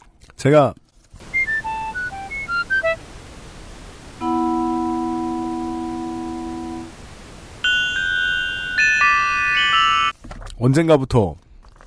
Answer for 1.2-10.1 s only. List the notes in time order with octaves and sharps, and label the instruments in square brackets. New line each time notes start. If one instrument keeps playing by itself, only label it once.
[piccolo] C7
A6
A5
F#6
G5
C#7
F6
G6
E5
[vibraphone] B3 E4 F#5 B5
[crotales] F#6 F7 G7
G6
A6 D#7 E7
D6 A6 B6 D#7 E7
C#7 F#7 G7
E6 F7 F#7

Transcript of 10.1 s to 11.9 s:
언젠가부터